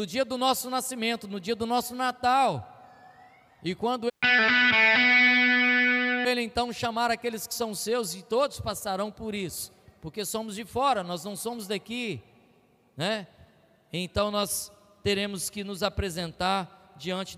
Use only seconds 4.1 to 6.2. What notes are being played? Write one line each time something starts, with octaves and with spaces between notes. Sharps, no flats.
B3
A3
B3
A3
B3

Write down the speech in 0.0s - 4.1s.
dia do nosso nascimento, no dia do nosso Natal. E quando